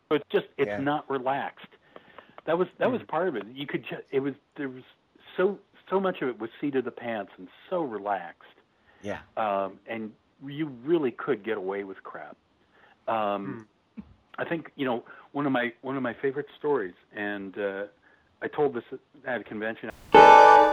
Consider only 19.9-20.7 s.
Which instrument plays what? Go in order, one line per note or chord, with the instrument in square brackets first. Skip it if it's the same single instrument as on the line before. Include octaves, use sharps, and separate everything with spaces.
[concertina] D#4 B4 [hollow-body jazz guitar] A4 [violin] D5 [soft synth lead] G#5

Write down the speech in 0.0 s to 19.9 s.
so it's just it's yeah. not relaxed. That was that mm. was part of it. You could just it was there was so so much of it was seat of the pants and so relaxed. Yeah. Um, and you really could get away with crap. Um, mm. I think you know one of my one of my favorite stories, and uh, I told this at a convention